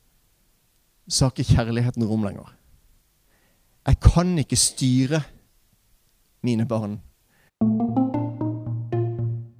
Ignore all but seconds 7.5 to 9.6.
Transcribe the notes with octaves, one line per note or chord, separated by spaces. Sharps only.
A#2 A3
A#3
A#2
C4
A#2 D4
A#2 D#4
A#2
A#2 F4
A#2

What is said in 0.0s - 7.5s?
så har ikke kjærligheten rom lenger. Jeg kan ikke styre mine barn.